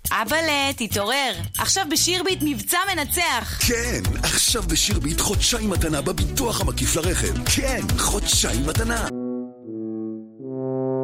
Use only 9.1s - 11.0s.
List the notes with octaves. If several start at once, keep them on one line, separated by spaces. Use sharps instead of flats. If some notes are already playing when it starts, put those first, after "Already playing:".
Already playing: B2
A2
C3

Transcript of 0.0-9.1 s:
אבאלה, תתעורר. עכשיו בשירביט מבצע מנצח. כן, עכשיו בשירביט חודשיים מתנה בביטוח המקיף לרכב. כן, חודשיים מתנה.